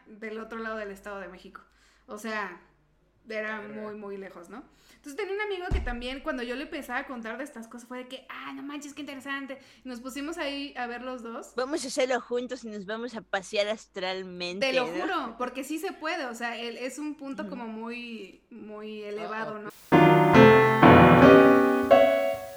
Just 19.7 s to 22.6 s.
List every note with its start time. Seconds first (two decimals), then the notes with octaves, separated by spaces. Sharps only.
19.92 D#3 F#3 D4 F4
20.33 C3 A3 C5
20.82 G#1 F2 B2 D3 E3
21.21 B3 C#4 G4 D#5
21.91 C#5 E5 F#5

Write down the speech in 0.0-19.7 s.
del otro lado del Estado de México. O sea, era muy, muy lejos, ¿no? Entonces tenía un amigo que también cuando yo le empezaba a contar de estas cosas fue de que, ah, no manches, qué interesante. Y nos pusimos ahí a ver los dos. Vamos a hacerlo juntos y nos vamos a pasear astralmente. Te lo ¿no? juro, porque sí se puede, o sea, él es un punto como muy, muy elevado, Oh, oh, ¿no?